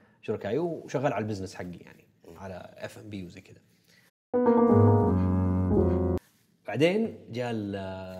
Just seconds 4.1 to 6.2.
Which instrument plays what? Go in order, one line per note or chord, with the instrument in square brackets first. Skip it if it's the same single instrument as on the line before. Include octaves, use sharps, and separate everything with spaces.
[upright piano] B3
A#3
A#3
[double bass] G#2 [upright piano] G#3
[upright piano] A#3
[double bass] F#2
[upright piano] G#3
[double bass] F2 [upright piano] F#3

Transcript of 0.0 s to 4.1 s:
شركائي وشغال على ال business حقي يعني على FMB وزي كذا